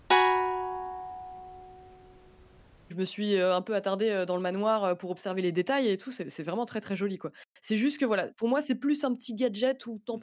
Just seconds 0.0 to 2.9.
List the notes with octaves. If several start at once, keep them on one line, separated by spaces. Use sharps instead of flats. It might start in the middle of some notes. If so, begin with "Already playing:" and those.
F#4 G#5 A#5 B5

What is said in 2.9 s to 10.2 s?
Je me suis euh, un peu attardée euh, dans le manoir pour observer les détails et tout. C'est vraiment très très joli, quoi. C'est juste que voilà, pour moi, c'est plus un petit gadget où t'en Mhm.